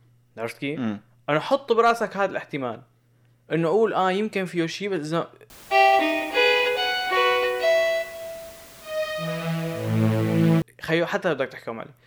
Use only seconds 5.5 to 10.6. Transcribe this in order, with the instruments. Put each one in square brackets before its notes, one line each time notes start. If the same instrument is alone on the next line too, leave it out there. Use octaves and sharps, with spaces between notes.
[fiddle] G4 E5
D#4
G#4 B4
F#5
F#4 B4
E5
[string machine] D#5
E3
A2
E3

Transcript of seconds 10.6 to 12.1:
خيو حتى بدك تحكم عليه